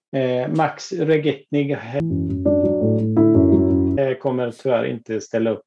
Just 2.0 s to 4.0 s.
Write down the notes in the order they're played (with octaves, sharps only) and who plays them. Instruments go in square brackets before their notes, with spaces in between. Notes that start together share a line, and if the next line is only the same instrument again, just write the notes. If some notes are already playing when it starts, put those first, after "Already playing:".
Already playing: [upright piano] E3
F#2
F#2
F#3 D4
F#3
A2
A2
D3 E4
F#2
F#3
F#2